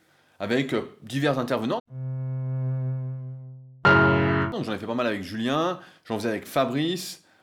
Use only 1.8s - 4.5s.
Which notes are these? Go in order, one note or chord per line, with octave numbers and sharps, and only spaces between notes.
C3
F#2 A2 C#3 E4 F6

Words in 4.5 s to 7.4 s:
Donc j'en ai fait pas mal avec Julien, j'en faisais avec Fabrice,